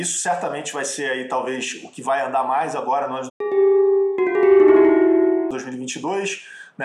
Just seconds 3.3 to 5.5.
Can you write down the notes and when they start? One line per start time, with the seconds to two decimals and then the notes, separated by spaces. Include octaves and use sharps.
3.40 G#4
3.52 G4
4.18 F#4
4.27 F4
4.35 G#4
4.43 G4
4.60 D#4
4.68 E4
4.76 F#4
4.85 E4